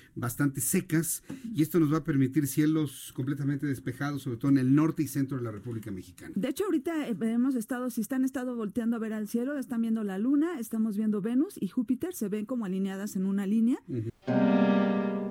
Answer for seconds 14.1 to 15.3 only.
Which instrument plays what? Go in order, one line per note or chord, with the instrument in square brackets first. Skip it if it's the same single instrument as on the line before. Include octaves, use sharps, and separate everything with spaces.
[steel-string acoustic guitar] C3 G#3 B3 [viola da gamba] G3 A#3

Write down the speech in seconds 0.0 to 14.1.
bastante secas y esto nos va a permitir cielos completamente despejados, sobre todo en el norte y centro de la República Mexicana. De hecho, ahorita eh, hemos estado, si están estado volteando a ver al cielo, están viendo la luna, estamos viendo Venus y Júpiter, se ven como alineadas en una línea.